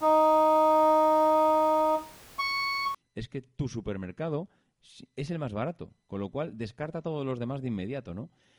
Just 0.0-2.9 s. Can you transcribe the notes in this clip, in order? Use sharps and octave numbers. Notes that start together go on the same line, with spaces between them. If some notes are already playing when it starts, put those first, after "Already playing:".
D#4
C#6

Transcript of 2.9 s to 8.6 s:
es que tu supermercado es el más barato, con lo cual descarta a todos los demás de inmediato, ¿no?